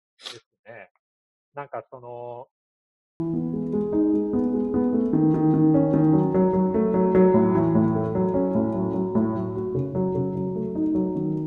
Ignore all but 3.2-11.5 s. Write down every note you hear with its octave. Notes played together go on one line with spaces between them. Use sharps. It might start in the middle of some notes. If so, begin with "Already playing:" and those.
Already playing: E3
B3
G#3
G#3
D#4
G#3
B3
G#3
B3
A3
D#3
D#3
D#3
C#4
D#3
F#3
F#3
F#3
A3
F#3
F#3
A2
E3
A2
A3
F#3
C#4
A2
F#3
F#3
A2
F#3
F#4
C#3
F#3
C#3
F#3
A3
D#4
F#3
D#3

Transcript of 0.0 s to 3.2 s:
ですね。なんかその、